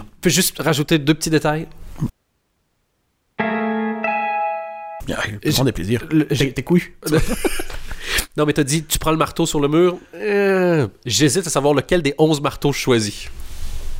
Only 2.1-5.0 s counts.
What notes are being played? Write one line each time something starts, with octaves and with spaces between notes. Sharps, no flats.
A3 G#4 A#4 E5 F5
E5 G#5